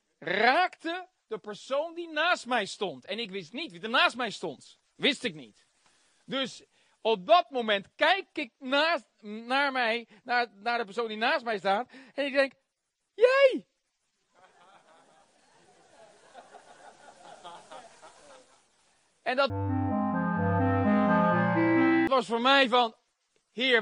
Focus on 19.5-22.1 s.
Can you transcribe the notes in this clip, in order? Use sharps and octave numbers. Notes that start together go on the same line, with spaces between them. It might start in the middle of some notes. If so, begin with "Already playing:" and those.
Already playing: G2
C4
G#3
F3
G2
C4
G#3
F3
A#2
E4
C4